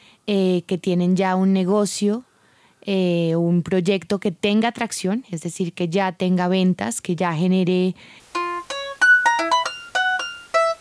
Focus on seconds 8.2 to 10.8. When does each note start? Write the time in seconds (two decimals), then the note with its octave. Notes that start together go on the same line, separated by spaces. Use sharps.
8.35 F4
8.70 C#5
9.02 F#6
9.26 A#5
9.39 E4
9.51 B5
9.66 F6
9.95 F#5
10.19 F6
10.54 E5